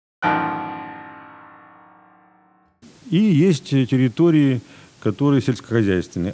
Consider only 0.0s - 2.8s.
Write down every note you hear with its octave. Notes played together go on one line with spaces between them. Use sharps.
A1 F#2 D#3 F3 G5 F#6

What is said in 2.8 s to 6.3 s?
И есть территории, которые сельскохозяйственные.